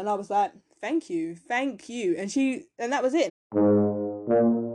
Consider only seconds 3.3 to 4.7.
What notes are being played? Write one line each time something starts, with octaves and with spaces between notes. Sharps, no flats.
G#2
A#2